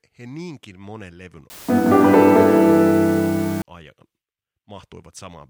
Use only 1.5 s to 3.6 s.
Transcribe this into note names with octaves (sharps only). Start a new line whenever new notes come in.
G2 B3 E4
G2
D4 G4
G2 B4
E4 A4
G3
G2 E4 A4
E3